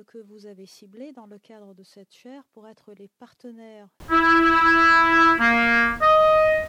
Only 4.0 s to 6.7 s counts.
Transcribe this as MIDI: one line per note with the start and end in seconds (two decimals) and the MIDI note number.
4.11 5.35 64
5.40 5.93 58
6.02 6.63 75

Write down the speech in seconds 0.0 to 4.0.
que vous avez ciblés dans le cadre de cette chaire pour être les partenaires